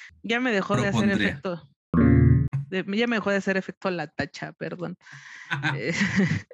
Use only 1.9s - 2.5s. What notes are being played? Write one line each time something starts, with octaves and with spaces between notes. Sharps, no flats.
E2 A#2 C#3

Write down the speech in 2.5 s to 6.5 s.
de- ya me dejó de hacer efecto la tacha, perdón. Eh,